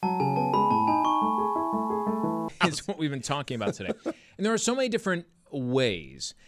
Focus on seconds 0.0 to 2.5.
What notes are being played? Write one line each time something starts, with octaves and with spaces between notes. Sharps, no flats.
F#3 A5
C#3 G#5
B3 A5
G#3 B5
A2 A5
D#4 G#5
D#4 C#6
A3
G#4
E4
A3
G#4
A3
E3